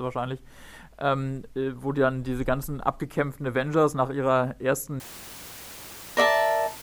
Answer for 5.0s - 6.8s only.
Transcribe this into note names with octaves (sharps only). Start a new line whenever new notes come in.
A#4 D5 E5 A5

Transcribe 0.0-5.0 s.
wahrscheinlich, ähm, äh, wo dann diese ganzen abgekämpften Avengers nach ihrer ersten